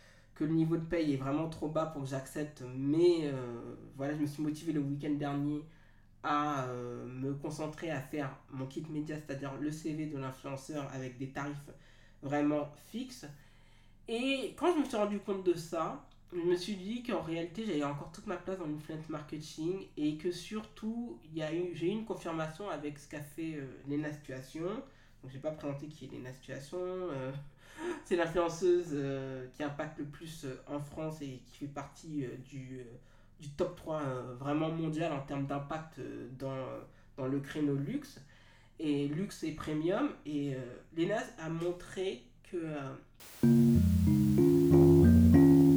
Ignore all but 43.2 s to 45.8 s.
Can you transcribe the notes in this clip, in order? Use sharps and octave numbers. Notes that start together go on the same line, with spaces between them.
C#3 A#3 F4
F2 F3 G#3
C#3 G#3 D#4
D#3 C#4 F4
F2 D#3 C#4 F4
F2 F3 A#3
D#3 C#4 F4